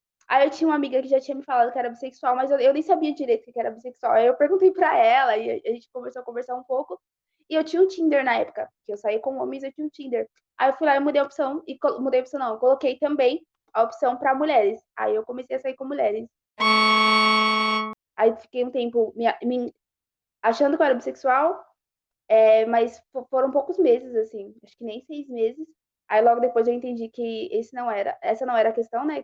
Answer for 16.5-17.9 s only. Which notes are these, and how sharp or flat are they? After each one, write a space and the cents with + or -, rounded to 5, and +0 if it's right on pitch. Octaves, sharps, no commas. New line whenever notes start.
A3 -30 C#6 +0